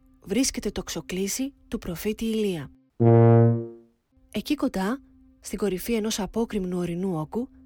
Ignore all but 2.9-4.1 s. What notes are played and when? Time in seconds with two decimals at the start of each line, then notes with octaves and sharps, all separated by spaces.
3.01 A#2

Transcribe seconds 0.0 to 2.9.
βρίσκεται το ξοκλήσι του προφήτη Ηλία.